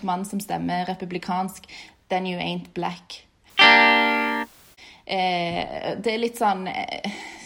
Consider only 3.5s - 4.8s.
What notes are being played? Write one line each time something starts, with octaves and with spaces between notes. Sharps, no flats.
A#3 D4 G4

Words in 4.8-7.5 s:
Eh, det er litt sånn eh,